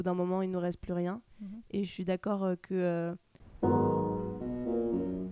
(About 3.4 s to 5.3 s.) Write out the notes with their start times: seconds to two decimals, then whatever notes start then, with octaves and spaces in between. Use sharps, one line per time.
3.62 G#2 D#3 F#3 B3
4.40 B2
4.66 A#2
4.92 F#2